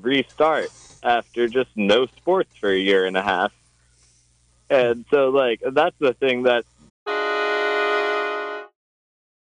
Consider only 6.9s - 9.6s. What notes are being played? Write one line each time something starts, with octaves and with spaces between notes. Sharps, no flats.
D4 F4 F#4 G#4 D#5